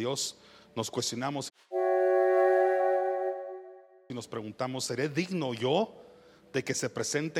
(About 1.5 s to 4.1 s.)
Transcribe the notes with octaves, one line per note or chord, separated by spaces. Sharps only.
F#4 C#5 E5 G5